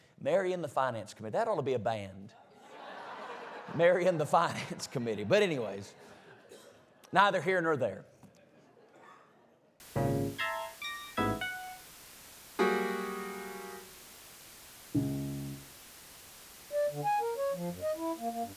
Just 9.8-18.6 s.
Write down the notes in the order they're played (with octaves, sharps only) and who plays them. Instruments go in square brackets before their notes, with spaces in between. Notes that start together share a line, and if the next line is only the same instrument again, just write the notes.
[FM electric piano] G#1 A#2 C#3
E5 A5 A#5 C6 G#6
D6 A#6
A1 G#2 B3 E5 G#6
F#5
[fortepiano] F#3 G3 A#3 F#4 G#4
[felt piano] C#2
[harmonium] D5
D3
G#5
A#4
C#5
F3
F#2
D#5
E4
A#3
A#3
G2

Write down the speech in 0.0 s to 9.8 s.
Mary and the finance committee, that ought to be a band. Mary and the finance committee. But, anyways, neither here nor there.